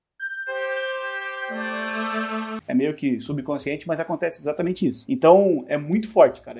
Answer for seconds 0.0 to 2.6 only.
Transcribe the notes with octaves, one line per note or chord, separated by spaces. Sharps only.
G6
G4 C5
A3 D5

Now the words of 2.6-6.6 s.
É meio que subconsciente, mas acontece exatamente isso. Então é muito forte, cara.